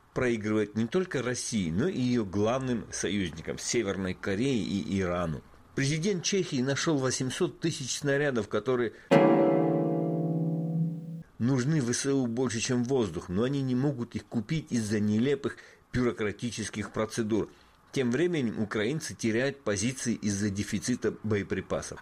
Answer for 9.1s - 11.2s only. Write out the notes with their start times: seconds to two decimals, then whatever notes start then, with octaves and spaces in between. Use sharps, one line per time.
9.11 D3 E3 G3 A3 A#3 C#4